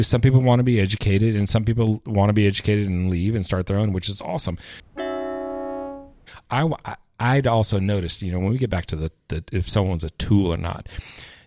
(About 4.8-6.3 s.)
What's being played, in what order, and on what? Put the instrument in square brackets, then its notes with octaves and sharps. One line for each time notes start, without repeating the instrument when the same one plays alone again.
[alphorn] C#4 [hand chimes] D#4 F#4 E5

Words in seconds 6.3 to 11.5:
I, I I'd also noticed, you know, when we get back to the, the if someone's a tool or not,